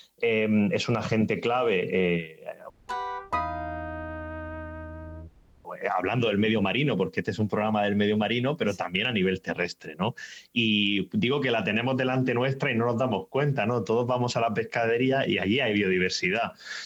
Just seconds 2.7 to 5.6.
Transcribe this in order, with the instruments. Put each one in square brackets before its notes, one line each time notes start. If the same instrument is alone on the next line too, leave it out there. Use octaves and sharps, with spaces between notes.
[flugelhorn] G4 [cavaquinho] B4 F#5
[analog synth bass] E2 [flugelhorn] D#4 [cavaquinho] F5 [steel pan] B5 D#6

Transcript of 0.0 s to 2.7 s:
em, es un agente clave, eh,